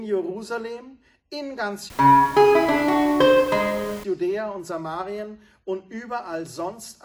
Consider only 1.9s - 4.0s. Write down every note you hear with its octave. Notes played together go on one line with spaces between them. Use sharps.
C#3
G#4
E4
D4
F#4
C5
G#3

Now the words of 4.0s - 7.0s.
Judäa und Samarien und überall sonst